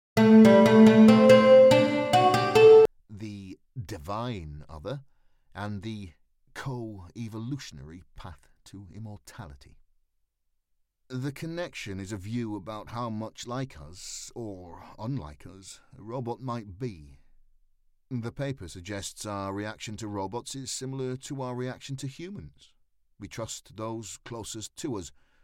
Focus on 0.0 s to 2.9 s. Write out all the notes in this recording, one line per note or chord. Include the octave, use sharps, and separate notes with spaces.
A3
G3
A3
A3
C4
C4
D4
F#4
G4
A4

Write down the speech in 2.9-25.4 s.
the divine other, and the co evolutionary path to immortality. The connection is a view about how much like us, or unlike us, a robot might be. The paper suggests our reaction to robots is similar to our reaction to humans. We trust those closest to us,